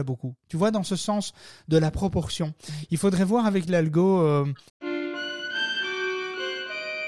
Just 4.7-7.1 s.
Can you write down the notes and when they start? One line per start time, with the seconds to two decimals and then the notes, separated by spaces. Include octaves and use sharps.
4.82 D4 F4
5.15 F#6
5.52 A5 G6
5.82 F#4 D6
6.36 C5 F#6
6.68 D#5 D7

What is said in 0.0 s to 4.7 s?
beaucoup. Tu vois dans ce sens de la proportion. Il faudrait voir avec l'algo euh,